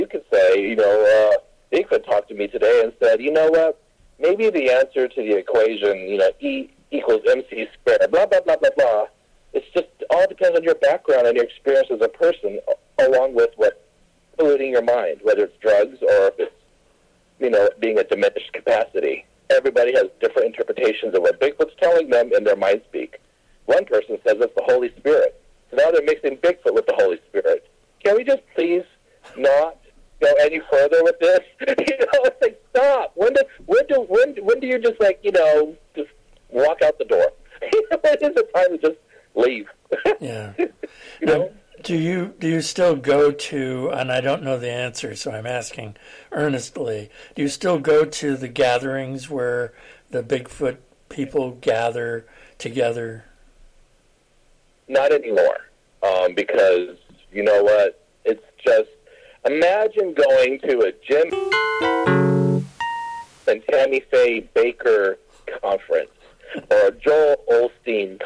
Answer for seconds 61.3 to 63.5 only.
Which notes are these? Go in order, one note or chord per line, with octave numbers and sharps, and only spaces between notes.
F#4 G4
A4 C6 F#6 C7
E4 A#4 C5 F#5 B5
C#3 F#3 A4
A#5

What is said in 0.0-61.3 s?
you could say, you know, uh, Bigfoot talked to me today and said, you know what? Maybe the answer to the equation, you know, E equals MC squared, blah, blah, blah, blah, blah. It's just all depends on your background and your experience as a person, along with what's polluting your mind, whether it's drugs or if it's you know, being a diminished capacity. Everybody has different interpretations of what Bigfoot's telling them in their mind speak. One person says it's the Holy Spirit. So now they're mixing Bigfoot with the Holy Spirit. Can we just please not go any further with this? you know, it's like stop. When do when do when when do you just like you know just walk out the door? when is the time to just leave? Yeah. you know. Do you do you still go to? And I don't know the answer, so I'm asking earnestly. Do you still go to the gatherings where the Bigfoot people gather together? Not anymore, um, because you know what? It's just imagine going to a Jim